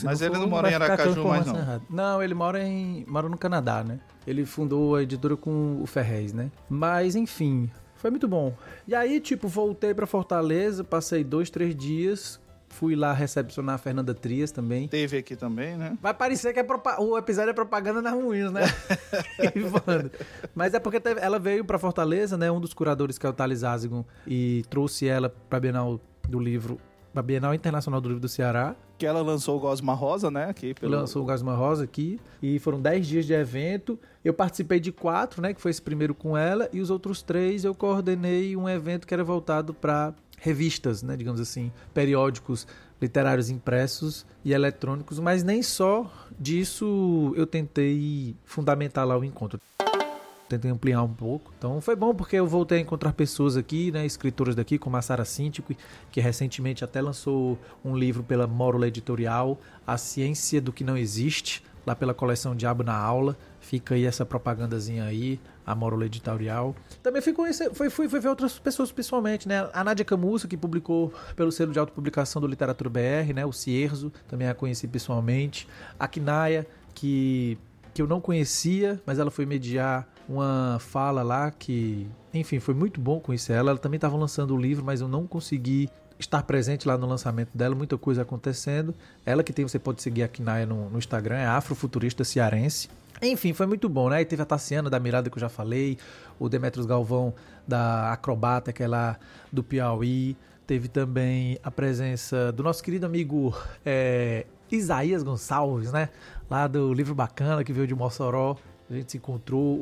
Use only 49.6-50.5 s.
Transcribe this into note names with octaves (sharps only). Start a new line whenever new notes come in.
G3
A4
G3
D4